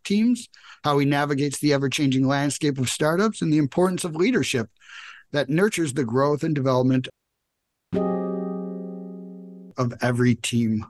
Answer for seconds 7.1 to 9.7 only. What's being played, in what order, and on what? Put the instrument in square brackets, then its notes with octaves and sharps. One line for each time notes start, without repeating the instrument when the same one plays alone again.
[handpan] F#3 C4 G4 G#4 D#5